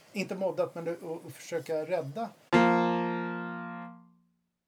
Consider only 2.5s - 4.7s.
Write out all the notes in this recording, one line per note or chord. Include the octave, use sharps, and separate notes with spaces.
F3 A#3